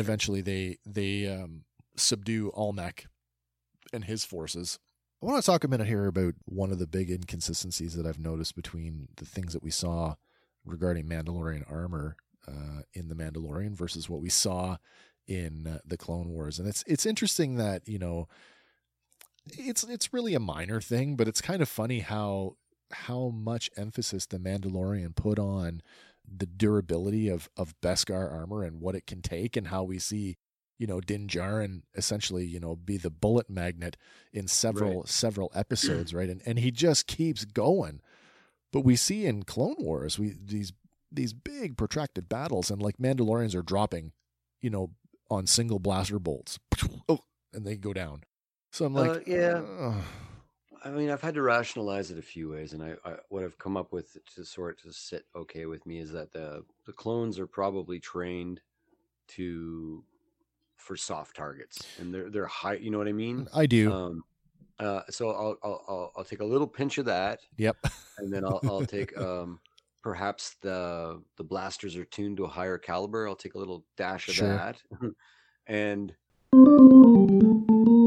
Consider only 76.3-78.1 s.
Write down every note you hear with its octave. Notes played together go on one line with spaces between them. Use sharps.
C4
D4
C4
C4
A#3
G3
G3
A3
A3
A#3